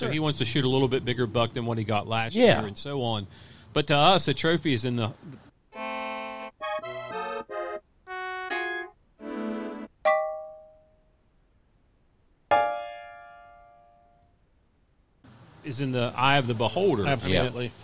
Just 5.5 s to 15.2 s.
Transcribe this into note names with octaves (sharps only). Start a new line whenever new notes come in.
A3 C4
D#5 G#5 C#6
B2 E5 C6 E6
F#3 A#3 A4 A5 D#6 G6
F4 G#4 C5 D#5
F#4
F4 F#4 G#4 G#6
G#3 A3 B3 D4 E4
D#5 G5 C#6 D6 B6
D5 F5 G#5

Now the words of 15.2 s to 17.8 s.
is in the eye of the beholder. Absolutely.